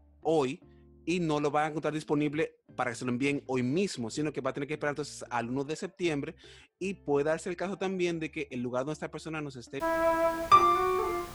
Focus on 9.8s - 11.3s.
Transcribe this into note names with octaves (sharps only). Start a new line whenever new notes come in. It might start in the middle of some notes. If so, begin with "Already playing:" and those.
Already playing: E4
F4 D6
F#4
A4
F4